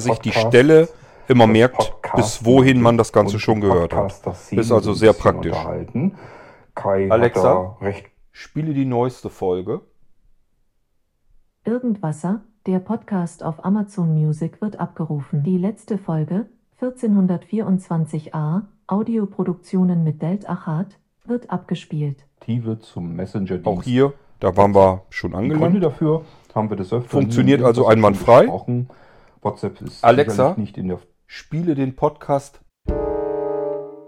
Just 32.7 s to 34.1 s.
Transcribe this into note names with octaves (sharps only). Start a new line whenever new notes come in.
D3 D#4 F4 G#4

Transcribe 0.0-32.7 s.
sich die Stelle immer merkt, bis wohin man das Ganze schon gehört hat. Ist also sehr praktisch. Alexa? Spiele die neueste Folge. Irgendwasser, der Podcast auf Amazon Music wird abgerufen. Die letzte Folge, 1424a, Audioproduktionen mit Delt Achat, wird abgespielt. Aktive zum Messenger-Dienst. Auch hier, da waren wir schon Die Gründe angelangt. dafür haben wir des Öfteren Funktioniert also Podcast einwandfrei. WhatsApp ist Alexa? nicht in der Spiele den Podcast